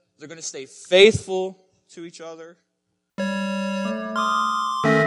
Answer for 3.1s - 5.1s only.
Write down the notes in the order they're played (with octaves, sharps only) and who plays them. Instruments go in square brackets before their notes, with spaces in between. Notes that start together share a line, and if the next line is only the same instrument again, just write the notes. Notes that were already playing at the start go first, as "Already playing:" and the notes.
[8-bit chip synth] G3 C#5
[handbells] A3
[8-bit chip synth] C6 D6 [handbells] D#6 F6
[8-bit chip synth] D#3 A3 C#4 [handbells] A4 E5 A#6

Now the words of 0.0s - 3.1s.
They're going to stay faithful to each other.